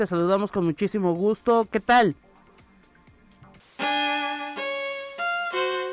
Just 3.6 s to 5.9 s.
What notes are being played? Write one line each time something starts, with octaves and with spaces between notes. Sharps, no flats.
D4 G#5
C#5
F5
F#4 C5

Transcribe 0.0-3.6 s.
Te saludamos con muchísimo gusto. ¿Qué tal?